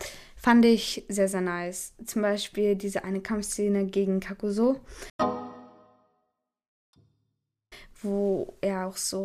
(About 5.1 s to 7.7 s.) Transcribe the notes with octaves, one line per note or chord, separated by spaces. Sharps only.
G#3 B3 D#4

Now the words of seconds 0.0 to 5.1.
Fand ich sehr, sehr nice. Zum Beispiel diese eine Kampfszene gegen Kakuso,